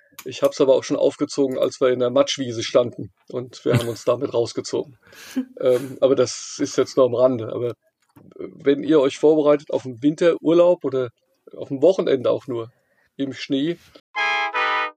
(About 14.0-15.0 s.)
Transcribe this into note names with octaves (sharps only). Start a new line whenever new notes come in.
E4 G#4 A4 G#5 C6
D#4 G4 A4 B4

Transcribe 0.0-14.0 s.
Ich habe es aber auch schon aufgezogen, als wir in der Matschwiese standen und wir haben uns damit rausgezogen. Ähm, aber das ist jetzt nur am Rande. Aber wenn ihr euch vorbereitet auf einen Winterurlaub oder auf ein Wochenende auch nur im Schnee,